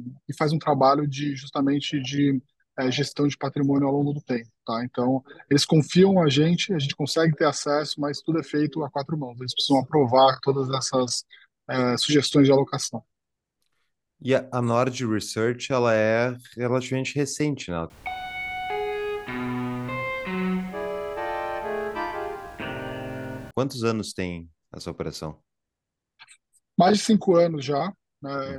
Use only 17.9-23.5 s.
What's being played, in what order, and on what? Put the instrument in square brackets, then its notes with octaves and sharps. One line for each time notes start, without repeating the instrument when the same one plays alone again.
[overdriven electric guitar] F#5
G#4
B2
C5
F#3
[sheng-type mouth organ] E4 G#4 D5
F4 A4 D5 D#5 G5 A5
A3 G#4
D#4 F4 A5 B5 D6 G6
F4 G4 G#4
[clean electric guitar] A2 C3 D#3 D4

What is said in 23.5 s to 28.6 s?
Quantos anos tem essa operação? mais de cinco anos já. Né?